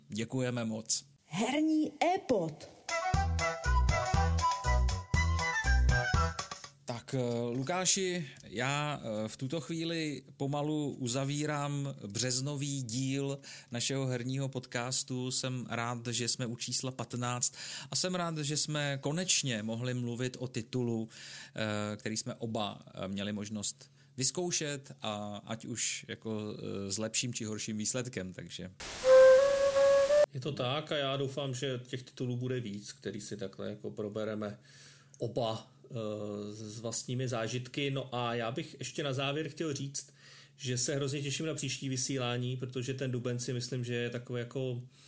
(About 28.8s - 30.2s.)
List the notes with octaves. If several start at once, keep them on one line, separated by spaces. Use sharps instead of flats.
C5
C#5
C#5
D5